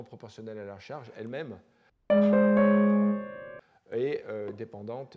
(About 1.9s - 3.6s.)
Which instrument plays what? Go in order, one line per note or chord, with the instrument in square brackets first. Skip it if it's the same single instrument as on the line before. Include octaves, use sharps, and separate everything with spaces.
[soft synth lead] G#3 [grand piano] D5
[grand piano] C5
C#5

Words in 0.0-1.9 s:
proportionnelle à la charge elle-même